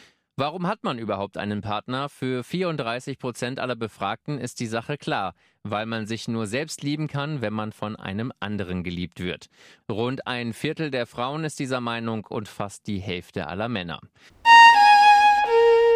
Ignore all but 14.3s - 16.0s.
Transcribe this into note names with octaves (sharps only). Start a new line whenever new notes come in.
A#5
G#5
A#4